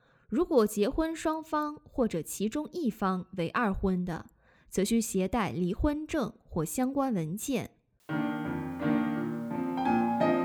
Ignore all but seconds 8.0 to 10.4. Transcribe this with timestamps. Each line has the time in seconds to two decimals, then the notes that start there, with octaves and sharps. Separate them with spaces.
8.09 D#3 A#3 D4
8.45 F2
8.80 D#3 A#3 D4
9.16 A#2
9.51 F3 C4
9.77 G5
9.85 A#2 G#5
10.20 F3 C4 D#5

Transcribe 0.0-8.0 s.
如果结婚双方或者其中一方为二婚的，则需携带离婚证或相关文件，